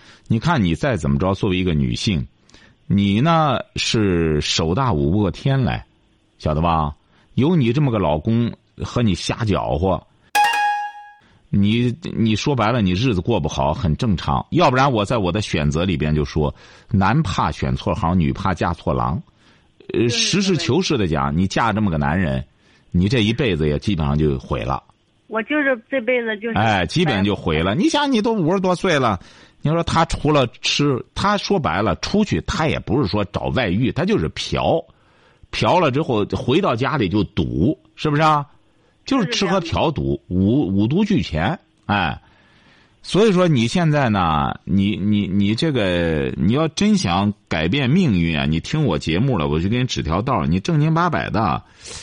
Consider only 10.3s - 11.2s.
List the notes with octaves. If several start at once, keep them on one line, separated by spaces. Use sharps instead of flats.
G#5
A#5
G#5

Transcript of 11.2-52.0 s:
你你说白了，你日子过不好很正常。要不然我在我的选择里边就说，男怕选错行，女怕嫁错郎。呃，实事求是的讲，你嫁这么个男人，你这一辈子也基本上就毁了。我就是这辈子就是哎，基本就毁了。你想，你都五十多岁了，你说他除了吃，他说白了出去，他也不是说找外遇，他就是嫖，嫖了之后回到家里就赌，是不是啊？就是吃喝嫖赌，五五毒俱全，哎。所以说你现在呢，你你你这个，你要真想改变命运啊，你听我节目了，我就给你指条道你正经八百的。